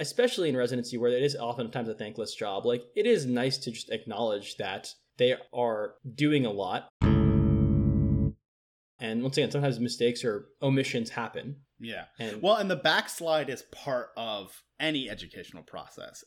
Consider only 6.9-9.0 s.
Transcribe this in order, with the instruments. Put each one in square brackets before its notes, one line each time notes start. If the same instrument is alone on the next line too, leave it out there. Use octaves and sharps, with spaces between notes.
[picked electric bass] G1 C#2 A2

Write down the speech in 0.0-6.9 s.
especially in residency where it is oftentimes a thankless job, like it is nice to just acknowledge that they are doing a lot.